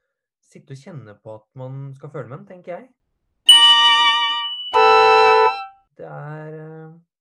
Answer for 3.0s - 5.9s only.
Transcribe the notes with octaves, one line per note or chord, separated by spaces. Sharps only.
A#5 D6 F#7
A4 B4 G5 E6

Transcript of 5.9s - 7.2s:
Det er eh,